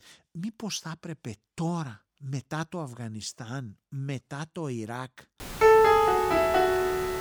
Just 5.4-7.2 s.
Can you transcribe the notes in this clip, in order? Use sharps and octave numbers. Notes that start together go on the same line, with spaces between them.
A4
G#4
F#4
E4
F#4